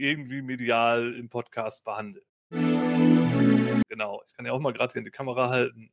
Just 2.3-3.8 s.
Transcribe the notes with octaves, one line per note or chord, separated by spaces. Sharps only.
E3 B3 D4 A4
B2 A3 C#4 A4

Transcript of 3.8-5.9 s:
Genau. Ich kann ja auch mal gerade hier in die Kamera halten.